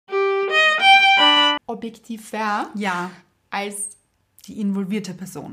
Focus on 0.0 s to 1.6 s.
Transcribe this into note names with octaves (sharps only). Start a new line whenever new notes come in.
G4
D#5
G5
D4 B5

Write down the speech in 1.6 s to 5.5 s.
objektiver Ja, als, die involvierte Person.